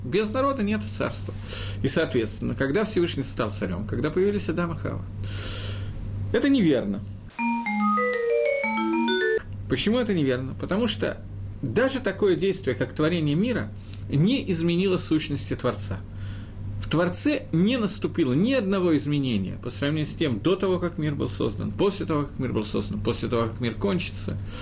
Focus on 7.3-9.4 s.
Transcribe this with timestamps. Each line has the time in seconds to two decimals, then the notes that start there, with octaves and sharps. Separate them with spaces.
7.39 A#3
7.66 G#3
7.80 D#6
7.97 B4
8.14 A#4
8.30 D5
8.46 C#5
8.64 A3
8.77 E4
8.93 A#3
9.08 F#4
9.21 A4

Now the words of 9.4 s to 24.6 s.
Почему это неверно? Потому что даже такое действие, как творение мира, не изменило сущности Творца. Творце не наступило ни одного изменения по сравнению с тем, до того, как мир был создан, после того, как мир был создан, после того, как мир кончится